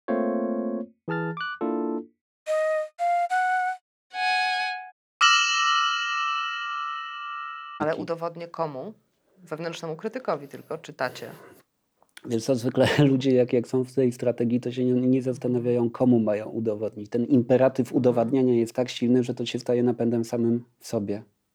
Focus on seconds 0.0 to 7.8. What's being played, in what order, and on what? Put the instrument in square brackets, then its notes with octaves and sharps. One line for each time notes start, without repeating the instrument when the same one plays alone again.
[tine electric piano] A3 A#3 C4 F4 C5 C#5
E3 G#4 A5 F6 A6
D6 F#6
A#3 D4 E4 F4 A4
[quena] D#5
F5
F#5
[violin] F#5 G#5
[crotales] D6 E6 F6 A#6 E7 F#7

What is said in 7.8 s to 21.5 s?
Ale udowodnię komu? Wewnętrznemu krytykowi tylko, czytacie. Wiesz co, zwykle ludzie jak, jak są w tej strategii, to się nie, nie zastanawiają, komu mają udowodnić. Ten imperatyw udowadniania jest tak silny, że to się staje napędem samym w sobie.